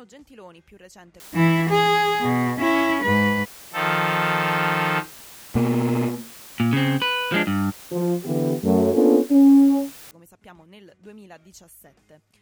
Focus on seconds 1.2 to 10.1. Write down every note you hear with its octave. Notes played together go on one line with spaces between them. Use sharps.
E3 E4
G#4
B2
C#4 E4
G#2 B4
D#3 F3 A4
B2 A#3
A#2
C#3 C4
B4
F3 G#3 D4
G2
F3
D3 E3 B3 G4
F#2 F#3 A3
A#3 B3 C#4 D4 F4 A4
C#4